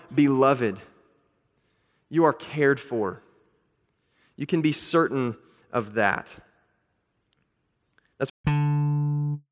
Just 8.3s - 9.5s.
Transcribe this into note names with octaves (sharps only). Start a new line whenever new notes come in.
D3